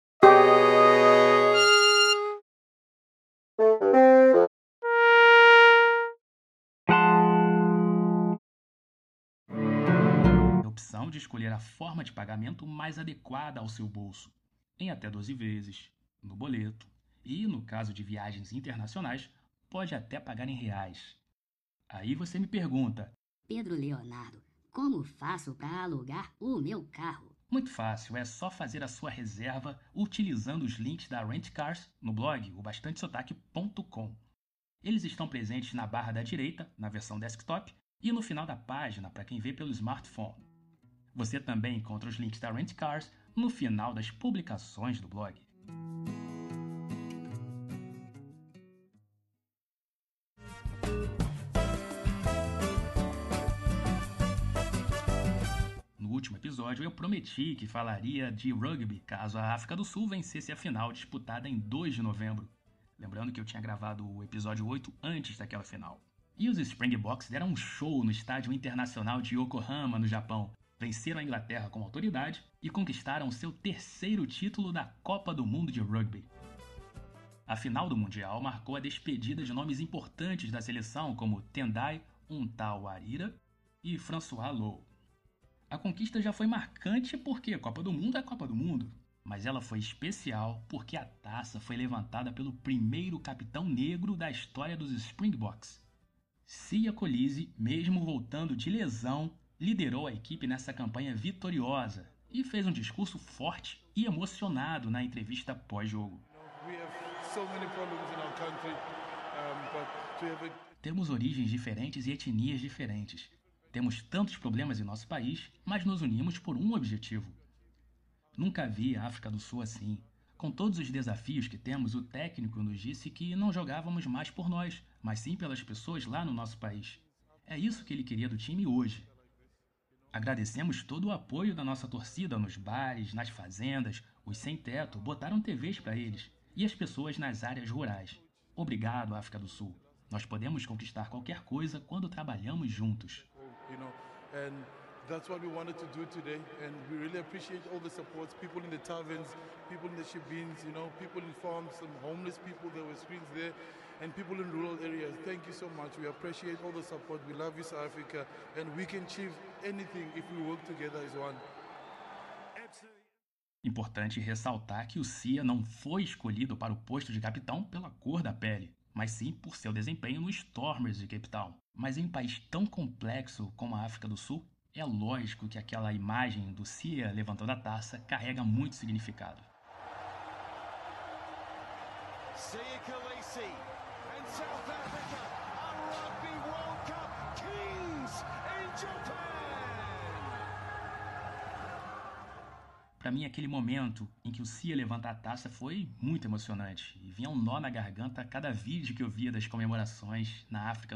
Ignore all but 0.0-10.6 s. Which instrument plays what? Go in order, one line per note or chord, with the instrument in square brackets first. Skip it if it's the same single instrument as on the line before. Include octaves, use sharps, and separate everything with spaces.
[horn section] B2 C#5 D#5 [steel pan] G4 [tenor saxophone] G#4
[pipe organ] F6
[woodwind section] A3
G2
C4
F2
[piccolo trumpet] A#4
[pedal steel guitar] F3 G#3 F#5 A5 C6
[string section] A2 D3
[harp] C3 F3 F#4
[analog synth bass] B1 [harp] F#3 A#3 F4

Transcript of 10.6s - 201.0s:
a opção de escolher a forma de pagamento mais adequada ao seu bolso, em até 12 vezes, no boleto, e, no caso de viagens internacionais, pode até pagar em reais. Aí você me pergunta: Pedro Leonardo, como faço para alugar o meu carro? Muito fácil, é só fazer a sua reserva utilizando os links da Rent Cars no blog o bastantesotaque.com. Eles estão presentes na barra da direita, na versão desktop, e no final da página para quem vê pelo smartphone. Você também encontra os links da Rent Cars no final das publicações do blog. Episódio, eu prometi que falaria de rugby caso a África do Sul vencesse a final disputada em 2 de novembro. Lembrando que eu tinha gravado o episódio 8 antes daquela final. E os Springboks deram um show no Estádio Internacional de Yokohama, no Japão. Venceram a Inglaterra com autoridade e conquistaram seu terceiro título da Copa do Mundo de Rugby. A final do Mundial marcou a despedida de nomes importantes da seleção como Tendai Untawarira e François Lowe. A conquista já foi marcante porque a Copa do Mundo é a Copa do Mundo, mas ela foi especial porque a taça foi levantada pelo primeiro capitão negro da história dos Springboks. Cia Colise, mesmo voltando de lesão, liderou a equipe nessa campanha vitoriosa e fez um discurso forte e emocionado na entrevista pós-jogo. Temos origens diferentes e etnias diferentes. Temos tantos problemas em nosso país, mas nos unimos por um objetivo. Nunca vi a África do Sul assim. Com todos os desafios que temos, o técnico nos disse que não jogávamos mais por nós, mas sim pelas pessoas lá no nosso país. É isso que ele queria do time hoje. Agradecemos todo o apoio da nossa torcida nos bares, nas fazendas, os sem-teto botaram TVs para eles e as pessoas nas áreas rurais. Obrigado, África do Sul. Nós podemos conquistar qualquer coisa quando trabalhamos juntos. You know, and that's what we wanted to do today. And we really appreciate all the supports, people in the taverns, people in the shebeens, you know, people in farms, some homeless people, there were screens there, and people in rural areas. Thank you so much. We appreciate all the support. We love you, South Africa, and we can achieve anything if we work together as one. Importante ressaltar que o Cia não foi escolhido para o posto de capitão pela cor da pele, mas sim por seu desempenho no Stormers de Cape Town. Mas em um país tão complexo como a África do Sul, é lógico que aquela imagem do Cia levantando a taça carrega muito significado. Para mim, aquele momento em que o Cia levanta a taça foi muito emocionante e vinha um nó na garganta a cada vídeo que eu via das comemorações na África